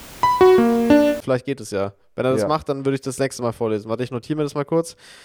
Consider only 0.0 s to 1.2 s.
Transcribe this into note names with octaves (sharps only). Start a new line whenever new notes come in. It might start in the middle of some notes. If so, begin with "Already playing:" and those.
B5
F#4
A#3
D4